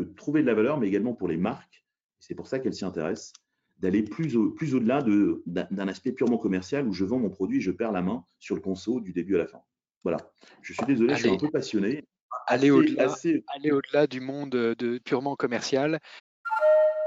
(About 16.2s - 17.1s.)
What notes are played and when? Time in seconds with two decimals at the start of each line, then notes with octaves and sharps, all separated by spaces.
16.45 F6
16.50 A5
16.55 F6
16.60 D#5